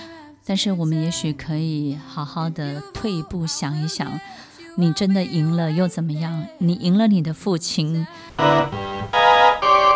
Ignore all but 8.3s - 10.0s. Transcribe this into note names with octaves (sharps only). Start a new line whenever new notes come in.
D3 B3 E4 A#4 F#5
G2
B4 D#5 F5 G#5 A#5
G4 C#5 D5 C6 D6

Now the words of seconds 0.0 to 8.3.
但是我们也许可以好好的退一步想一想，你真的赢了又怎么样？你赢了你的父亲，